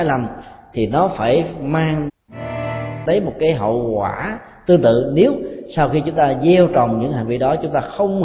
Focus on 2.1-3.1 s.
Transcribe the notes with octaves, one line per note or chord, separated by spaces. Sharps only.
D#2 A#2 D#3 B3 D4 E5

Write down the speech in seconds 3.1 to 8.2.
đến một cái hậu quả tương tự. Nếu sau khi chúng ta gieo trồng những hành vi đó, chúng ta không